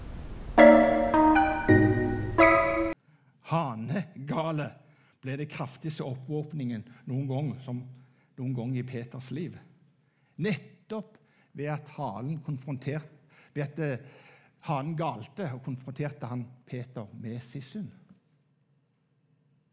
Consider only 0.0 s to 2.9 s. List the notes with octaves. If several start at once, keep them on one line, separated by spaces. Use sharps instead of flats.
A#3 D#4 C#5 D5 E5 F5
D#4
G5 F#6
G#2 B2 A#6
E4 C#5 E5 D#6 B6 C#7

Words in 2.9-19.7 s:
Hanegale ble det kraftigste oppvåpningen noen gang, som noen gang i Peters liv. Nettopp ved at halen konfronterte ved at eh, hanen galte og konfronterte han Peter med sin synd.